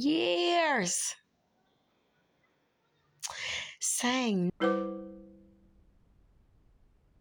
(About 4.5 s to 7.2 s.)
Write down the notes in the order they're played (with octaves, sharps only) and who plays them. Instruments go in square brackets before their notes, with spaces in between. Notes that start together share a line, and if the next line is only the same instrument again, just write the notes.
[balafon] G3 E4 B4 C5 F#5 D6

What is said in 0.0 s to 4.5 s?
years. Saying